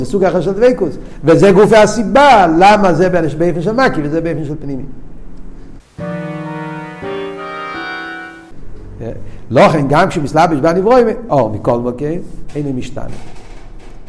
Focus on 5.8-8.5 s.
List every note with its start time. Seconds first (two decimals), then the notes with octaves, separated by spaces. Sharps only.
5.99 B2 D#3 F3 B3 D#4 D5
6.45 A#4
7.02 F3 G3 A#3 D4 D#4 G4 C#5
7.38 B2 C4 A#4 D#5
7.74 E4 F#5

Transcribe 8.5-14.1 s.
לא כן, גם כשמסלבש בנברואים, או מכל מוקר, אין משתנה.